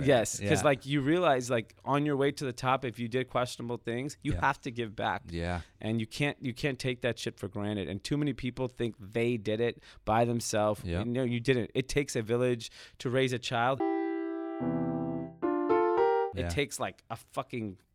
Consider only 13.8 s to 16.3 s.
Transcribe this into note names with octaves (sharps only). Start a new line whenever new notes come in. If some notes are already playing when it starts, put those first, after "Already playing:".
Already playing: E4 G4
E2 C3 E3
D4 F4
F4 A4
G4 A#4